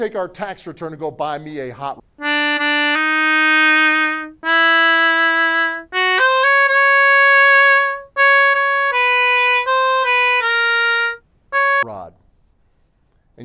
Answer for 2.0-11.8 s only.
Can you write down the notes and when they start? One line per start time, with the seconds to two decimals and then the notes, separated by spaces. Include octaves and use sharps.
2.21 D4
2.59 D4
2.95 D#4
4.45 E4
5.94 F#4
6.19 C5
6.44 C#5
6.68 C#5
8.18 C#5
8.55 C#5
8.93 B4
9.67 C5
10.05 B4
10.42 A#4
11.53 C#5